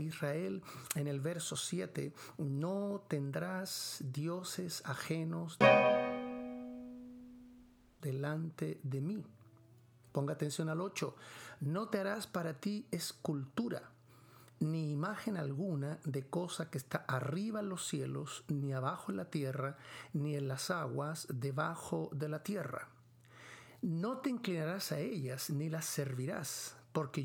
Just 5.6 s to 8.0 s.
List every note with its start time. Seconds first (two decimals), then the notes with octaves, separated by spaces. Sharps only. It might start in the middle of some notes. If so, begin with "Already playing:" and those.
5.61 B3 C#5 D#5 G5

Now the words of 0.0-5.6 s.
Israel en el verso 7, no tendrás dioses ajenos